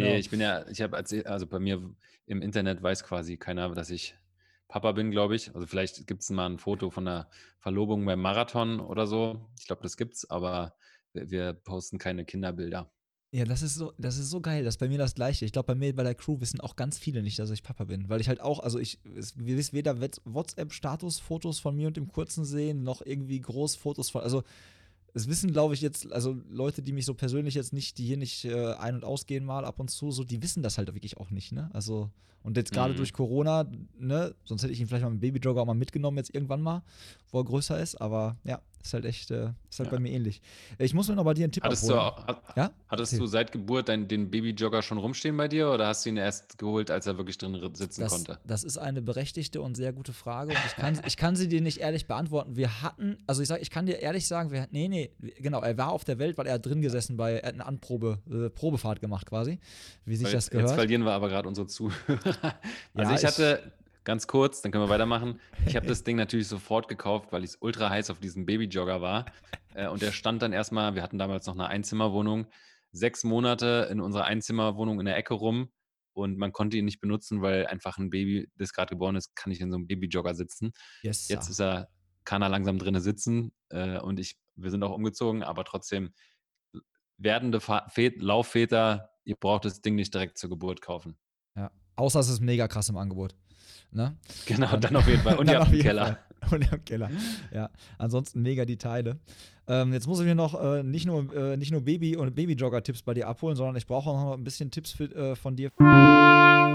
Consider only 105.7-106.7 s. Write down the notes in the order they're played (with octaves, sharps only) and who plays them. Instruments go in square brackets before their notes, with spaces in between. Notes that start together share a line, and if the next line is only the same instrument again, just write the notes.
[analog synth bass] D3 [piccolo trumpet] F4
[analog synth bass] C#3
D3